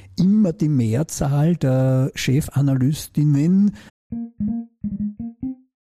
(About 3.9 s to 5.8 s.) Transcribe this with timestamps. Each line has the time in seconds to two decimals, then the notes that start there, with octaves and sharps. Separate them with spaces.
4.12 A#3
4.40 G#3
4.48 A#3
4.84 G#3
4.91 G3
5.00 G#3
5.20 A#3
5.43 C4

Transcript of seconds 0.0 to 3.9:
immer die Mehrzahl der Chefanalystinnen